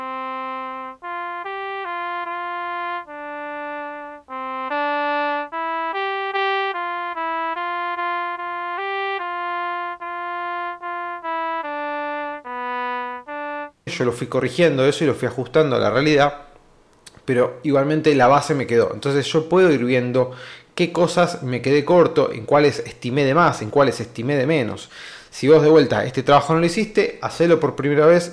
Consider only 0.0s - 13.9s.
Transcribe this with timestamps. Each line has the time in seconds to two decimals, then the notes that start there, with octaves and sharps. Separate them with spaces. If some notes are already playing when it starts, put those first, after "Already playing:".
Already playing: C4
1.03 F4
1.45 G4
1.85 F4
2.26 F4
3.07 D4
4.30 C4
4.71 D4
5.52 E4
5.94 G4
6.34 G4
6.74 F4
7.15 E4
7.56 F4
7.97 F4
8.38 F4
8.78 G4
9.20 F4
10.02 F4
10.82 F4
11.23 E4
11.64 D4
12.46 B3
13.28 D4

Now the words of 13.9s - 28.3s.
yo lo fui corrigiendo eso y lo fui ajustando a la realidad, pero igualmente la base me quedó. Entonces yo puedo ir viendo qué cosas me quedé corto, en cuáles estimé de más, en cuáles estimé de menos. Si vos de vuelta este trabajo no lo hiciste, hacelo por primera vez.